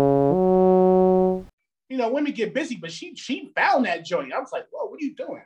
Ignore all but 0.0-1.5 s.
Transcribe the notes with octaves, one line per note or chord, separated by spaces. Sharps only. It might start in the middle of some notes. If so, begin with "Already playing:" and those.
Already playing: C#3
F#3